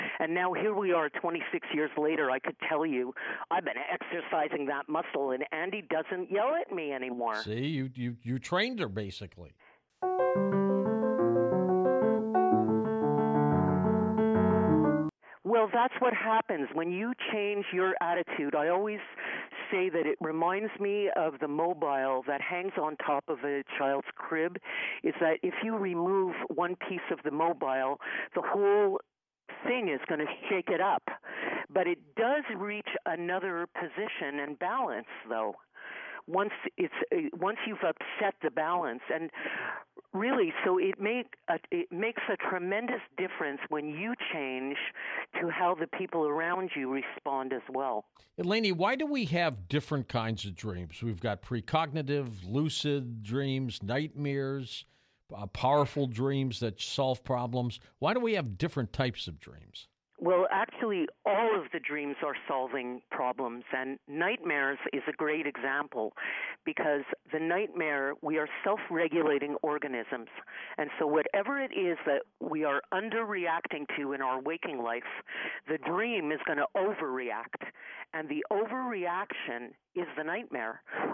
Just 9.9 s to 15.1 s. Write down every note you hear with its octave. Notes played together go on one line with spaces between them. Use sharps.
F#4
C5
G3
G3
C4
A3
C4
A#2
C4
F#3
F#4
C4
A3
A3
F#4
A2
A3
A3
D3
A3
D3
F#2
F#2
A3
A3
A3
F#2
A3
D#3
D4